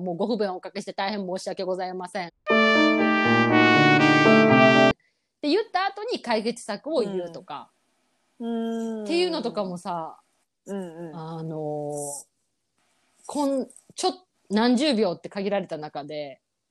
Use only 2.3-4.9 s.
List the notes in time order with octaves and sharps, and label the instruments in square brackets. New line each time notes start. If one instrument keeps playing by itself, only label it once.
[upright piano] A3 [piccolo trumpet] D5
[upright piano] D#4
[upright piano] A3 [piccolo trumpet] G4
[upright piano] A#2
[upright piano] D#4 [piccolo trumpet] F#4
[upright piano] D3
[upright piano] D#4 [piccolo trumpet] G4
[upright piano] A3
[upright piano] C3 [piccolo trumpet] G4
[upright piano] D4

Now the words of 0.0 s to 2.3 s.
もうご不便をおかけして大変申し訳ございません。